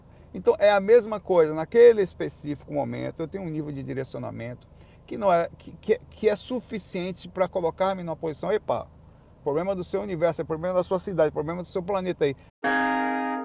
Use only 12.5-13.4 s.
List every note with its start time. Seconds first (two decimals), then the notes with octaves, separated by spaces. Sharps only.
12.64 C4 D#4 G#4 A#4 F5 G#6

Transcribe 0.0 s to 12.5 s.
Então é a mesma coisa. Naquele específico momento, eu tenho um nível de direcionamento que não é que, que, que é suficiente para colocar-me numa posição. Epa, problema do seu universo, é problema da sua cidade, problema do seu planeta aí.